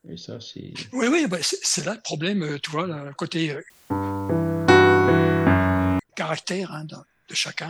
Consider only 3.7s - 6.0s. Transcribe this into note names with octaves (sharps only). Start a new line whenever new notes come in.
G2
E3
G2 F#4
E3
F#2